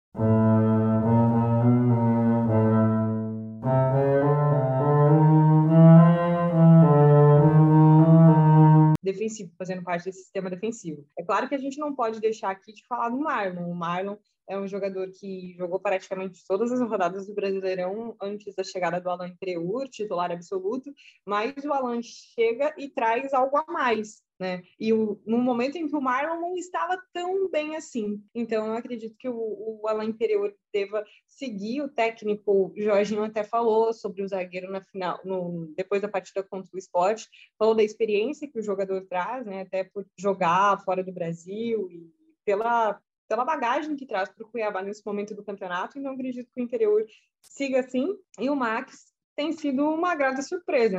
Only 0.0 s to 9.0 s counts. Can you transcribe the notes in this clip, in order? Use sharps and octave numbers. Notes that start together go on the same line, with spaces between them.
A2
A#2
A#2
B2
A#2
A2
C3
C#3
D3
C3
D3
D#3
E3
F3
E3
D3
D#3
D#3
E3
D#3